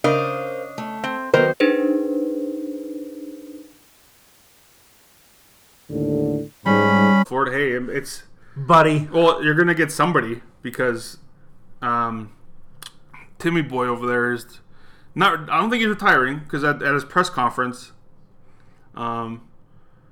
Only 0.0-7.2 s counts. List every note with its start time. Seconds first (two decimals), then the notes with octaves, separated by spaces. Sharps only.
0.04 C#3 D4 A#4 C5 D#5 F5
0.78 A3
1.04 C4
1.34 D#3 F#3 B3 A#4 C5
1.60 D4 D#4 G#4 B4 C5
5.90 D#2 A2 D3
6.66 G#2 G3 C#4 B5